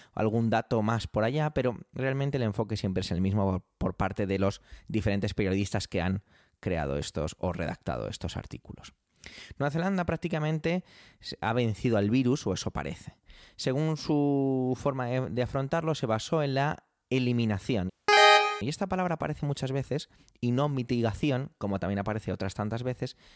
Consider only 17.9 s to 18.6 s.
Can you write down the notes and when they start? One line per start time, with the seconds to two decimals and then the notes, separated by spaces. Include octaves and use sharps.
18.08 G#4
18.13 G5
18.17 D#5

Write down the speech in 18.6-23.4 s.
Y esta palabra aparece muchas veces y no mitigación, como también aparece otras tantas veces